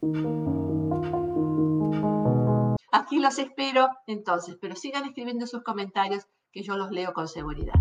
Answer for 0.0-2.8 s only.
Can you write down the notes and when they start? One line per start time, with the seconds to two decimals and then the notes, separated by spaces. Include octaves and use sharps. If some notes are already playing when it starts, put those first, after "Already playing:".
0.03 D#3
0.24 A#3
0.46 F#2
0.69 D#3
0.91 F4
1.13 F4
1.36 D#3
1.58 D#3
1.80 G#3
2.03 G#3
2.25 B2
2.47 G#3